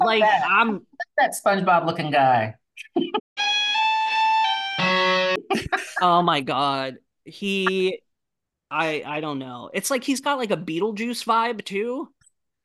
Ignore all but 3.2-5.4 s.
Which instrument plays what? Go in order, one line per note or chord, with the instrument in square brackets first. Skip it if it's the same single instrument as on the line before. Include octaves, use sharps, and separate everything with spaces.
[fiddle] G#5
A5
A5
G5
[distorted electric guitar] F#3 [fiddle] E5